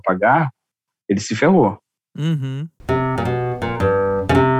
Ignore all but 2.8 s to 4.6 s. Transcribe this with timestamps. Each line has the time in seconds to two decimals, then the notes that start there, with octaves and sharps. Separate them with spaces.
2.89 C3
3.18 A#2
3.25 B2
3.62 A#2
3.80 G2
4.29 C#3
4.35 C3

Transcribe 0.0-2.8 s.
pagar, ele se ferrou, Uhum.